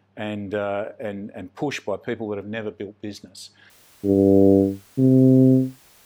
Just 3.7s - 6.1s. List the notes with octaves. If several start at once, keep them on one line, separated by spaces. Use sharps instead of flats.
G2
C3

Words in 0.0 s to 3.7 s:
and, uh, and, and pushed by people that have never built business.